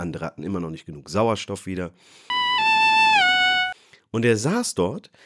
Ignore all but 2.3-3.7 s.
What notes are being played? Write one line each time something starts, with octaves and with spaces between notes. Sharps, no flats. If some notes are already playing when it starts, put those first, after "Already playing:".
Already playing: B5
A5
F#5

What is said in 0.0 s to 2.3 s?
Andere hatten immer noch nicht genug Sauerstoff wieder.